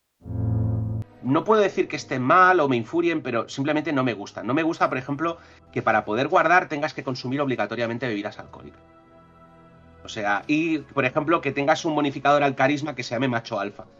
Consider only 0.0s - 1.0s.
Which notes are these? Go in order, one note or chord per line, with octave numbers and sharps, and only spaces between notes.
A1 F2